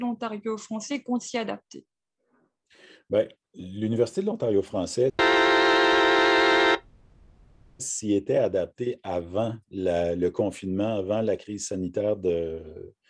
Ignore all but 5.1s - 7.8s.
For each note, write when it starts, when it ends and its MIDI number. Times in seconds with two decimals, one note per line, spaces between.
5.19 6.75 64
5.19 6.75 65
5.19 6.75 67
5.19 6.75 69
5.19 6.75 72
5.19 6.75 82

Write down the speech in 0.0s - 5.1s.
l'Ontario français compte s'y adapter? Ben, L'Université de l'Ontario français